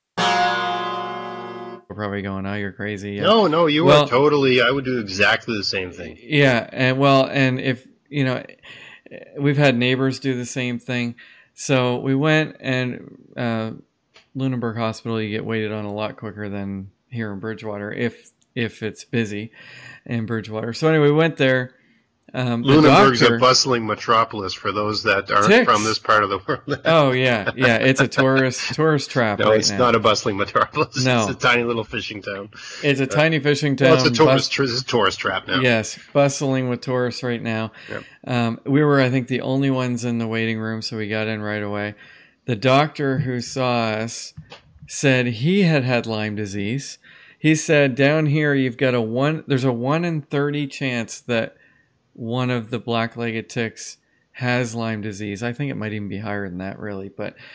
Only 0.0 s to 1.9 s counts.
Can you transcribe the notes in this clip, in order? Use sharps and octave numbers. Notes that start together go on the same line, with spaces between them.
A#2 F#3 G#3